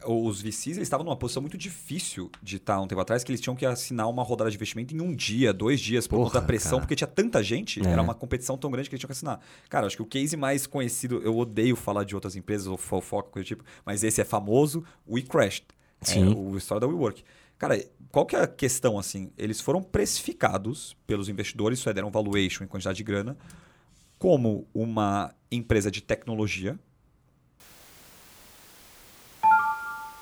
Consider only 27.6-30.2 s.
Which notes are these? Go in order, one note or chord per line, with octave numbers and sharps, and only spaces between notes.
A5
F6
D6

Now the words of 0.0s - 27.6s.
Os VCs eles estavam numa posição muito difícil de estar um tempo atrás, que eles tinham que assinar uma rodada de investimento em um dia, dois dias, por conta da pressão, cara. porque tinha tanta gente, é. era uma competição tão grande que eles tinham que assinar. Cara, acho que o case mais conhecido, eu odeio falar de outras empresas, ou fofoca, coisa do tipo, mas esse é famoso, o WeCrashed. É Sim. É, o história da WeWork. Cara, qual que é a questão, assim? Eles foram precificados pelos investidores, isso é, deram valuation em quantidade de grana, como uma empresa de tecnologia,